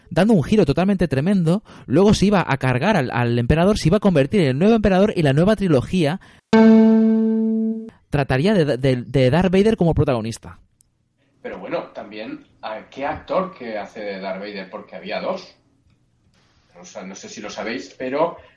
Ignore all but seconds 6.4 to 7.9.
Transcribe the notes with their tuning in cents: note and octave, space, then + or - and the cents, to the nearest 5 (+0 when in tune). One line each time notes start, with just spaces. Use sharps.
A3 +15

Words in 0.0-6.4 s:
dando un giro totalmente tremendo, luego se iba a cargar al, al emperador, se iba a convertir en el nuevo emperador y la nueva trilogía